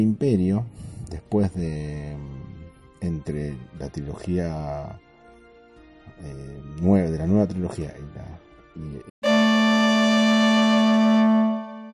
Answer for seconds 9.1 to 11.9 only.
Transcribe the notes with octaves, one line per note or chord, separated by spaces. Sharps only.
A3 D5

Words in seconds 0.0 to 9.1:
Imperio, después de mm, entre la trilogía nueva, de la nueva trilogía y